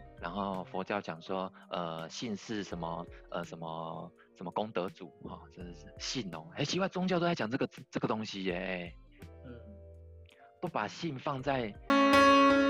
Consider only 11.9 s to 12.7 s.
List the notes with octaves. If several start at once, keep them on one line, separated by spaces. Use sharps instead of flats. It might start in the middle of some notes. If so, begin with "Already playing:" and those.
Already playing: A3 C#4
C#4
C#4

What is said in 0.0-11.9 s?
然后佛教讲说，呃，信是什么，呃，什么什么功德主，哈，真的是信哦，哎，奇怪，宗教都在讲这个这个东西耶，嗯，不把信放在